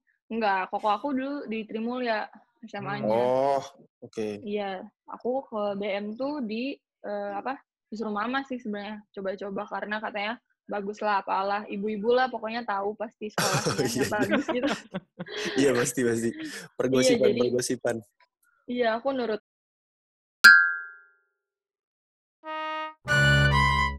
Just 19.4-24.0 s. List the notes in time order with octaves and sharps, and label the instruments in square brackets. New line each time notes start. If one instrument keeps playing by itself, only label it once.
[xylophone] F6 G6 G#6
[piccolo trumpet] D#4
[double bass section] C#2 [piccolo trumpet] D5 [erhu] F#6
[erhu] B5 [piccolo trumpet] C6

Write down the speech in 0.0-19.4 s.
enggak koko aku dulu di Trimulya SMA-nya Oh, oke. iya aku ke BM tuh di eh, apa disuruh mama sih sebenarnya coba-coba karena katanya bagus lah apalah ibu-ibu lah pokoknya tahu pasti sekolahnya iya, iya. bagus gitu Iya pasti pasti. Pergosipan jadi- pergosipan. Iya, aku nurut